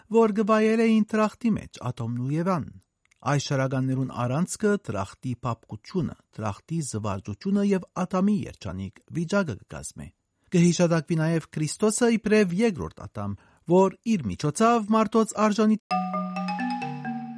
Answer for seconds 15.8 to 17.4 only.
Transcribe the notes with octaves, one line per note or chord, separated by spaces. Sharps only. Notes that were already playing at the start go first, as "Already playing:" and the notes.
F#3 F#5
F#3
F#3 G5
G#5
B3 G5
G#5
D3 G5
A#3